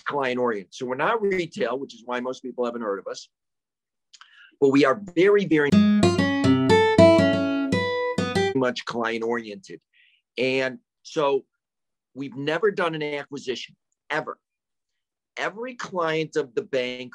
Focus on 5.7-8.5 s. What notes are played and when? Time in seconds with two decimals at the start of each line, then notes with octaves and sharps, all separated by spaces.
5.72 G#3
6.03 F4
6.18 C#4
6.44 C3
6.69 A4
6.98 E4
7.18 C#4
7.33 C#4
7.72 B4
8.18 B3
8.35 G4